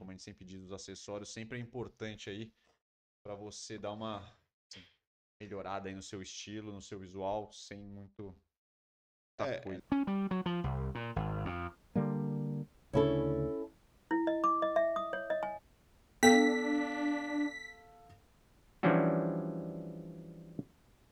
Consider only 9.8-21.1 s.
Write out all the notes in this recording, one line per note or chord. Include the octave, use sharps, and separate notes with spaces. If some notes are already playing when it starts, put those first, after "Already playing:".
C#4
G3
F#3
F3
C2
A#2
G#1
F2
D3 G3 A#3
D2 C#3 C#4 D4 E4 A4
E4
D#5
D6
D#5
E5
D#6
C#5
D#5
G#5
B3 D4 A4 F5 B6
E3 F3 G3 C#4 D4 F#4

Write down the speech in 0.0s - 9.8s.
Como a gente sempre diz, os acessórios sempre é importante aí para você dar uma melhorada aí no seu estilo, no seu visual, sem muito é, coisa.